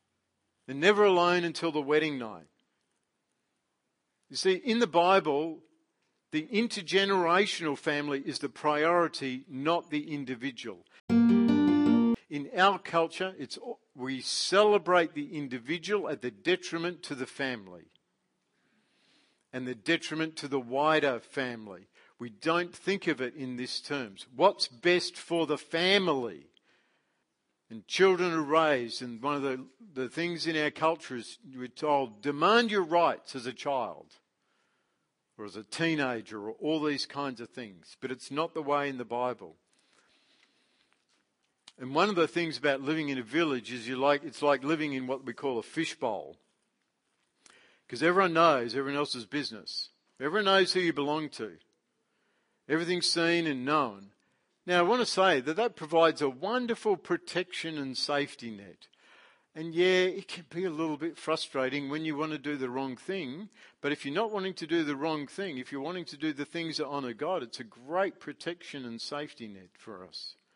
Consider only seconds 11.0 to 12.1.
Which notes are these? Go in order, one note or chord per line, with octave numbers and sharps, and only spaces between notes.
A#3
G3
D4
F4
A#3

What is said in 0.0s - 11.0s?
They're never alone until the wedding night. You see, in the Bible, the intergenerational family is the priority, not the individual.